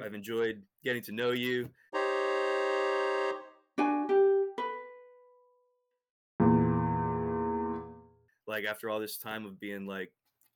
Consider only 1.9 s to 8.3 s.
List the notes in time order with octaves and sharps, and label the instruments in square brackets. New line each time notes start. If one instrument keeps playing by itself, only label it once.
[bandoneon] D#4 G4 C5 C#5 A#5
[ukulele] D4 F#4 G#5
G4
B4
[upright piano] E2 A#2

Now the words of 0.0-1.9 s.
I've enjoyed getting to know you.